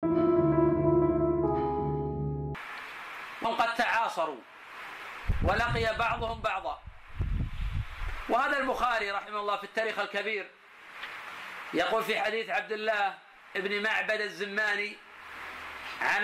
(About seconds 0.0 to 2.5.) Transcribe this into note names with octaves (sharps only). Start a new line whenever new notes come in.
E3 E4
F4
E4
F4
D2 E4
F4
E4
F4
E4
D2 F4
E4
F4
E4
D2 F4
E4
C3 G#4
D2
D2